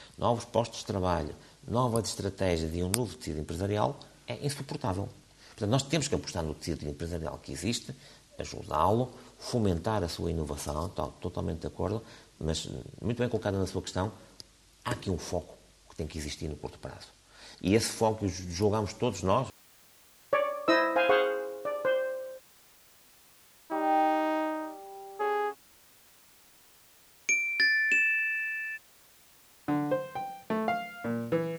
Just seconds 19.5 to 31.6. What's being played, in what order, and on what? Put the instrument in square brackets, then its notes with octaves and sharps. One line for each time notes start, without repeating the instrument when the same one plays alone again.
[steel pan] C#5 D5
E4 C5 D#5 E6
C5 F5 G#5
G#4 C5 F5 F#5 C#6
D5
C5
[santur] G3 [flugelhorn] D#4
[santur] C#4 A4 F#5 [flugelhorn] G#4
[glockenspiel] D7
A6
E7
[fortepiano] D3
C5
G5
A3
F5
A#2
E3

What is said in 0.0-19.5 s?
novos postos de trabalho, novas estratégias de um novo tecido empresarial é insuportável. Portanto, nós temos que apostar no tecido empresarial que existe, ajudá-lo, fomentar a sua inovação, estou totalmente de acordo, mas muito bem colocado na sua questão, há aqui um foco que tem que existir no curto prazo. E esse foco julgamos todos nós,